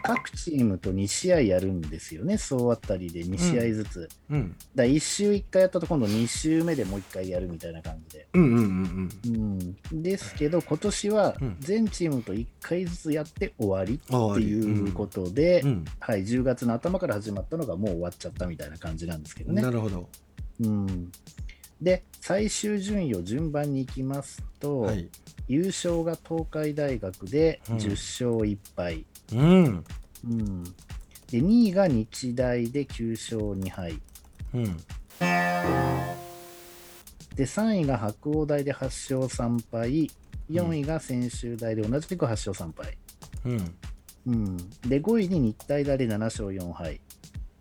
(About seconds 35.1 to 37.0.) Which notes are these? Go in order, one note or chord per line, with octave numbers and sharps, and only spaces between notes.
F2 F3
E2 C3 E3